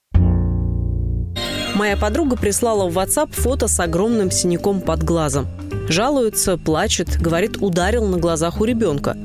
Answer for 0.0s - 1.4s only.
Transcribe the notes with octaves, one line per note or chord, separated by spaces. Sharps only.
A#1 F2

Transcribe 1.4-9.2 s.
Моя подруга прислала в WhatsApp фото с огромным синяком под глазом. Жалуется, плачет, говорит, ударил на глазах у ребенка.